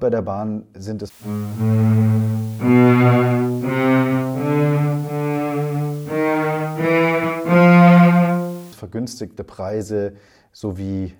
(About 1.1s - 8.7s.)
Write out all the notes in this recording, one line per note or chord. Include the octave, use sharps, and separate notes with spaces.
G#2
A2
B2
C3
D3
D3
D#3
E3
F3